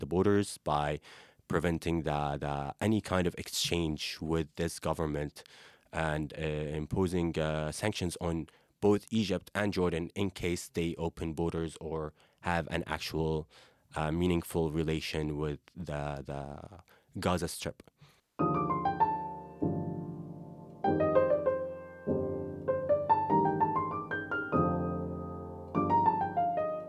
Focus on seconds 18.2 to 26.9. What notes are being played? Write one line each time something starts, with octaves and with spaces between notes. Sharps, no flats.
D#2 D3 F3 D#6
D6
C6
G5
A5
A1 G2 D3 F3
F2 D#3 G3 G5
D#5
C5
D5
C5
G1 F2 D3 G3
C5
D5
A5
A1 G2 D#3 G3 A#5
G5
A5
C6
D6
G6
F6
F1 F2 D3 F3 D#6
G1 G2 F3 D6
A#5
A5
G5
F5
D#5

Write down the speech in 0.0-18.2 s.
the borders, by preventing the, the any kind of exchange with this government, and uh, imposing uh, sanctions on both Egypt and Jordan in case they open borders or have an actual uh, meaningful relation with the, the Gaza Strip.